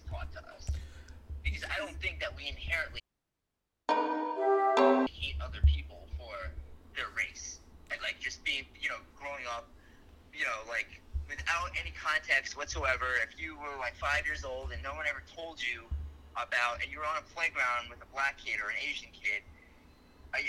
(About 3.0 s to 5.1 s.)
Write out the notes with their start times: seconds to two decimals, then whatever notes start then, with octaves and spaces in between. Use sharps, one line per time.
3.89 D#4 B4
4.36 G4 E5
4.77 C4 C#5